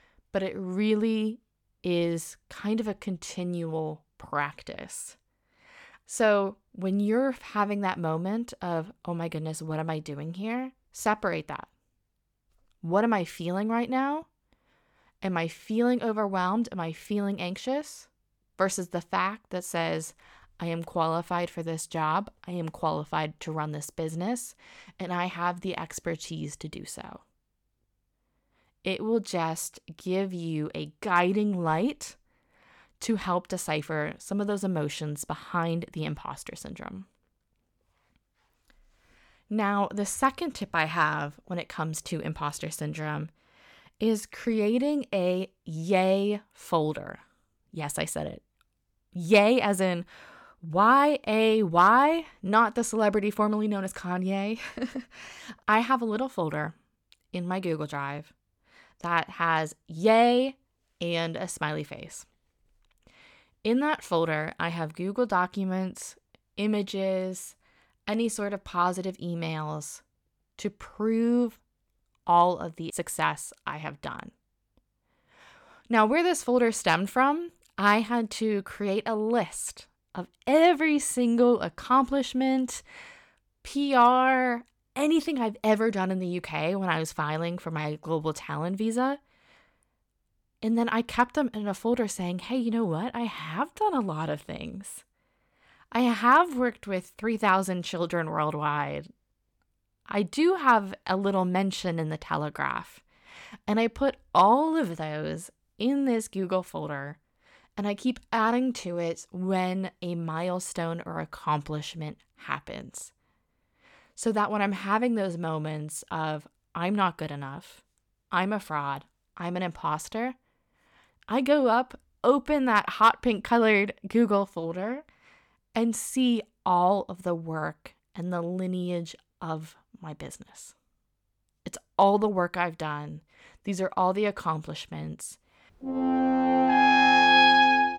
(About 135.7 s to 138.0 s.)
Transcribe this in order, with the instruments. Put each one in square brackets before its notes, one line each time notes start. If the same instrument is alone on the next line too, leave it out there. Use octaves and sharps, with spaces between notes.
[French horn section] F2 C4
[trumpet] G#5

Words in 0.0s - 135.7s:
but it really is kind of a continual practice. So when you're having that moment of, oh my goodness, what am I doing here? Separate that. What am I feeling right now? Am I feeling overwhelmed? Am I feeling anxious? Versus the fact that says, I am qualified for this job. I am qualified to run this business, and I have the expertise to do so. It will just give you a guiding light to help decipher some of those emotions behind the imposter syndrome. Now, the second tip I have when it comes to imposter syndrome is creating a yay folder. Yes, I said it. Yay, as in Y A Y, not the celebrity formerly known as Kanye. I have a little folder in my Google Drive that has yay and a smiley face. In that folder, I have Google Documents, images, any sort of positive emails to prove all of the success I have done. Now, where this folder stemmed from, I had to create a list of every single accomplishment, PR, anything I've ever done in the UK when I was filing for my global talent visa. And then I kept them in a folder saying, hey, you know what? I have done a lot of things. I have worked with 3,000 children worldwide. I do have a little mention in the Telegraph. And I put all of those in this Google folder and I keep adding to it when a milestone or accomplishment happens. So that when I'm having those moments of, I'm not good enough, I'm a fraud, I'm an imposter, I go up, open that hot pink colored Google folder, and see all of the work and the lineage of my business. It's all the work I've done. These are all the accomplishments.